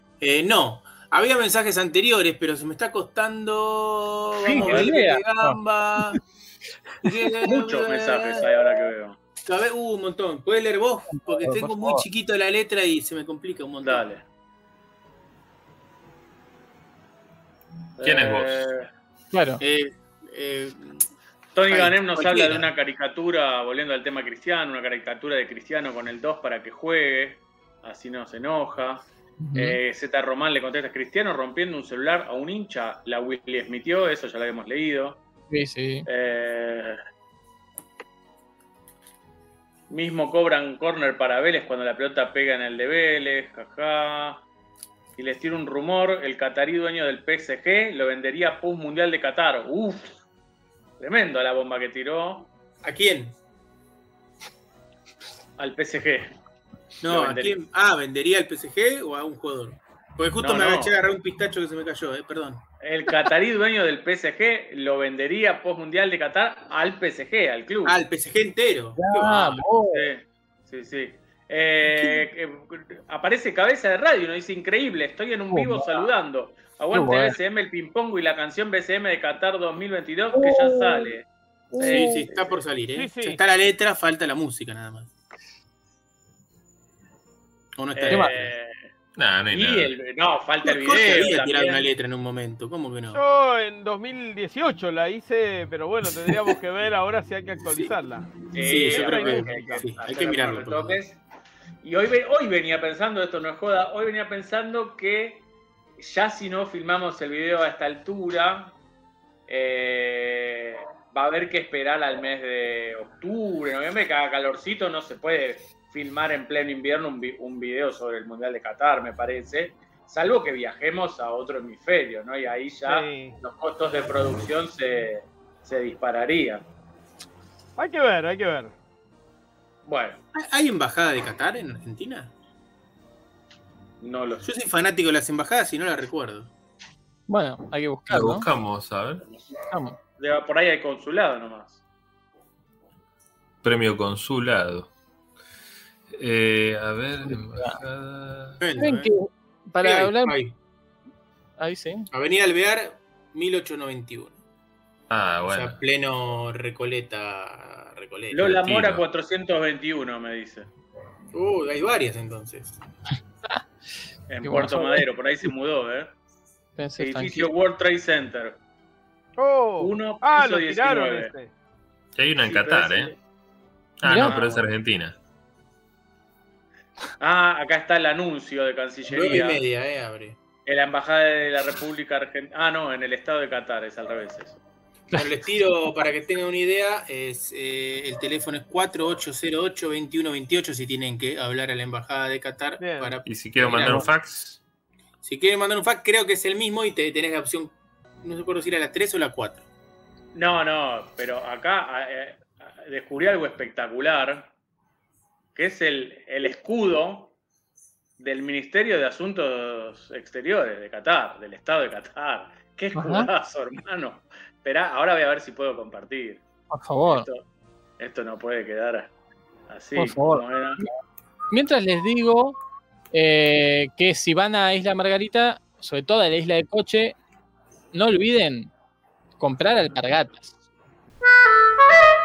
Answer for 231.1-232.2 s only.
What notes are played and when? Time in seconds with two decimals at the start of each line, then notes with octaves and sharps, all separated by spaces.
231.24 B4
231.46 A4
231.78 C#5
231.90 E5
232.00 D#5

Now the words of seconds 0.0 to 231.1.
Eh, no, había mensajes anteriores, pero se me está costando. Sí, Vamos que a ver gamba. Muchos mensajes hay ahora que veo. Ver, uh, un montón. ¿Puedes leer vos? Porque Por tengo muy chiquito la letra y se me complica un montón. Dale. ¿Quién es vos? Eh, Claro. Eh, eh, Tony Ay, Ganem nos cualquiera. habla de una caricatura, volviendo al tema cristiano, una caricatura de cristiano con el 2 para que juegue, así no se enoja. Eh, Z Román le contesta, Cristiano rompiendo un celular a un hincha, la Willy Smithió, eso ya lo habíamos leído. Sí, sí. Eh, mismo cobran corner para Vélez cuando la pelota pega en el de Vélez, jaja. Y les tiro un rumor, el catarí dueño del PSG lo vendería post mundial de Qatar. Uf, tremendo la bomba que tiró ¿A quién? al PSG. No, ¿a vendería. quién? Ah, ¿vendería al PSG o a un jugador? Porque justo No, me no. agaché a agarrar un pistacho que se me cayó, eh, perdón. El catarí dueño del PSG lo vendería post mundial de Qatar al PSG, al club. Ah, el PSG entero. Ah. Sí, sí, sí. Eh, eh, aparece cabeza de radio y nos dice increíble, estoy en un Oh, vivo saludando. Aguante bueno. BCM el ping pong y la canción BCM de Qatar 2022 que ya Oh. sale. Sí, sí, está por salir, ¿eh? Sí, sí. Ya está la letra, falta la música nada más. ¿O no está Eh, Nah, no hay y nada. el, no, falta el video. también. una letra en un momento, ¿cómo que no? Yo en 2018 la hice, pero bueno, tendríamos que ver ahora si hay que actualizarla. Sí, yo creo que- hay que, sí, hay mirarlo. Y hoy, ve- hoy venía pensando, esto no es joda, hoy venía pensando que ya si no filmamos el video a esta altura, eh, va a haber que esperar al mes de octubre, noviembre, que haga calorcito, no se puede filmar en pleno invierno un, vi- un video sobre el Mundial de Qatar, me parece, salvo que viajemos a otro hemisferio, ¿no? Y ahí ya Sí. los costos de producción se, se dispararían. Hay que ver, hay que ver. Bueno, ¿Hay- ¿Hay embajada de Qatar en Argentina? no lo Yo soy fanático de las embajadas y no las recuerdo. Bueno, hay que Lo buscarlo. buscamos, a ver. Vamos. Por ahí hay consulado nomás. Premio consulado. Eh, a ver, embajada. ¿Saben ¿eh? que para ahí, hablar. ahí. Ahí sí. Avenida Alvear, 1891. Ah, O sea, bueno. pleno Recoleta. Recoleta. Lola Tiro. Mora 421, me dice. Uh, hay varias entonces. En Qué Puerto bueno. Madero, por ahí se mudó, ¿eh? Pensé Edificio tranquilo. World Trade Center. Oh, Uno, ah, lo tiraron 19. este. Hay una en Sí, Qatar, ¿eh? Ah, Mirá. no, pero es Argentina. Ah, acá está el anuncio de Nueve y Cancillería. media, eh, abre. En la Embajada de la República Argentina. Ah, no, en el Estado de Qatar, es al revés eso. Bueno, les tiro para que tengan una idea. Es, eh, el teléfono es 4808-2128 si tienen que hablar a la embajada de Qatar. Bien. Para, Y si quiero mandar un fax, si quieren mandar un fax, creo que es el mismo y te, tenés la opción, no sé por si era la 3 o la 4. No, no, pero acá eh, descubrí algo espectacular, que es el, el escudo del Ministerio de Asuntos Exteriores de Qatar, del Estado de Qatar. Qué Ajá. escudazo, hermano. Esperá, ahora voy a ver si puedo compartir. Por favor. Esto, esto no puede quedar así. Por favor. como era. Mientras les digo eh, que si van a Isla Margarita, sobre todo a la isla de Coche, no olviden comprar alpargatas.